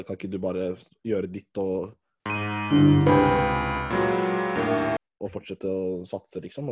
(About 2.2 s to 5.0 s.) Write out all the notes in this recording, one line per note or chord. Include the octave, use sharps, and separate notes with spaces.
G#2 D#7
G2 D3 E4
C#2 C3 B4 G5 G#5 B5
A#2 F#3 G#3
D#2 A2 D4 A#4 E5